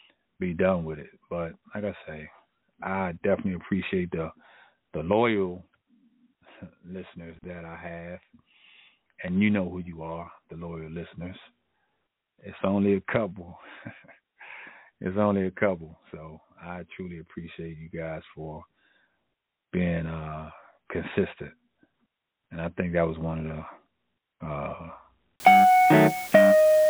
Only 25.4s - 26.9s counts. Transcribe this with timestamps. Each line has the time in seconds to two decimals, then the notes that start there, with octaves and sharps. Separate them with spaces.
25.46 G2 F#5
25.90 D#3 F#3 A3
26.34 G2 D#5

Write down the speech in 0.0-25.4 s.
be done with it. But like I say, I definitely appreciate the the loyal listeners that I have, and you know who you are, the loyal listeners. It's only a couple. it's only a couple. So I truly appreciate you guys for being uh, consistent and I think that was one of the uh,